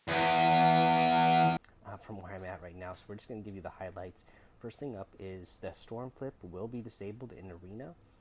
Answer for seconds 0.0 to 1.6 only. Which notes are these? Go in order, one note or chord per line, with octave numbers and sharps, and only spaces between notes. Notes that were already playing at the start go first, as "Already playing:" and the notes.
E2 B3